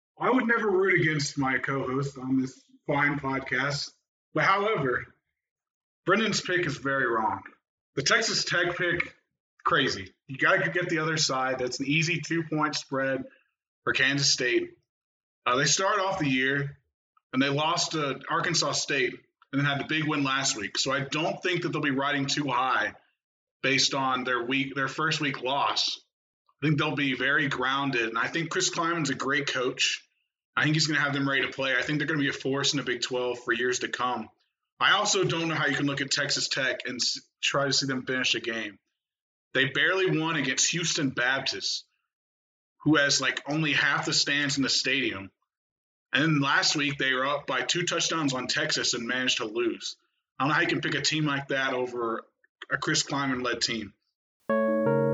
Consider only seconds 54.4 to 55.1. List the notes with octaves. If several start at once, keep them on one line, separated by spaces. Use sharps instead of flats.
A3 C#5
D#4
C#3 A#4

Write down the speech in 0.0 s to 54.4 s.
I would never root against my co-host on this fine podcast, but however, Brendan's pick is very wrong. The Texas Tech pick, crazy. You got to get the other side. That's an easy two-point spread for Kansas State. Uh, they started off the year and they lost to Arkansas State and then had the big win last week. So I don't think that they'll be riding too high based on their week, their first week loss. I think they'll be very grounded, and I think Chris Klieman's a great coach. I think he's going to have them ready to play. I think they're going to be a force in the Big 12 for years to come. I also don't know how you can look at Texas Tech and try to see them finish a game. They barely won against Houston Baptist, who has like only half the stands in the stadium. And then last week they were up by two touchdowns on Texas and managed to lose. I don't know how you can pick a team like that over a Chris Klieman led team.